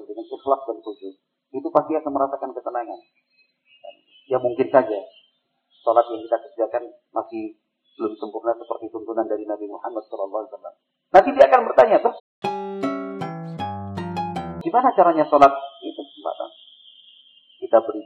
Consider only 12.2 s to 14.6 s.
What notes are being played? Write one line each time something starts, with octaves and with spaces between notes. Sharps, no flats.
G3 G#5
C#4 E5
E3 G5
G2 G#5
F3 A#5
G#5
E2 G5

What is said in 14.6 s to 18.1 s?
gimana caranya sholat itu kesempatan? Kita beri